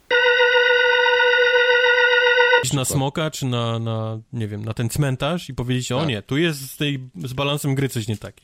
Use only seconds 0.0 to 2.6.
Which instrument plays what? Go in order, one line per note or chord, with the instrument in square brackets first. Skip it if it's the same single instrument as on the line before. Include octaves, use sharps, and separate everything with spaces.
[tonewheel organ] B4 A#5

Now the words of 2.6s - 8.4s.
Na smoka, czy na, na, nie wiem, na ten cmentarz i powiedzieć, o Tak. nie, tu jest z, tej, z balansem gry coś nie tak.